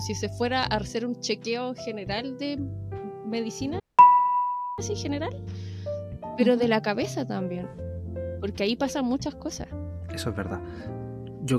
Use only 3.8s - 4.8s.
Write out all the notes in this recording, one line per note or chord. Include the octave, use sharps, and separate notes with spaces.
B5